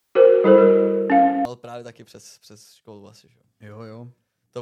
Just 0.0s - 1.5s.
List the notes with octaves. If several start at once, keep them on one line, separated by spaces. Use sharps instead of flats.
F#4 A#4 C5
G3 E4 A4 C5
A#4
C#4 F5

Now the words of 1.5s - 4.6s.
ale právě taky přes, přes školu asi, že? jo. Jo, jo. To